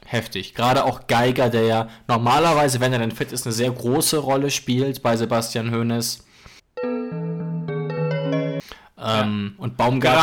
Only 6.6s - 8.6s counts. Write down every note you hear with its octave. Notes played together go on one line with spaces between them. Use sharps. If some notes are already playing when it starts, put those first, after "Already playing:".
B4
B3 A4
E3
E3
D#3 G#4
B4
D#3
C#5
C#4
D#5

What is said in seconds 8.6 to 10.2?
Ähm, Und Baumgartner.